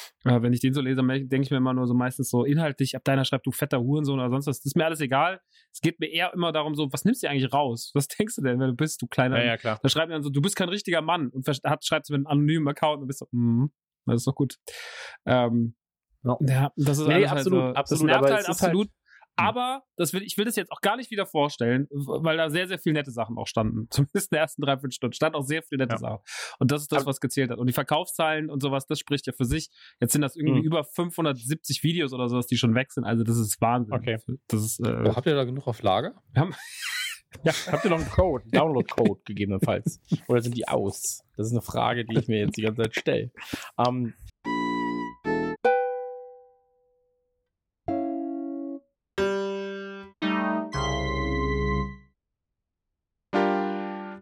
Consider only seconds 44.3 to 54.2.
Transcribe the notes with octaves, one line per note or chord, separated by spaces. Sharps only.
A#1 B5
E1 A4
B4 G5
C#4 E4 F5
G3
G3 A3 D#4
C2 C#3 C6 B6
G3 D4 F4 G4 A#4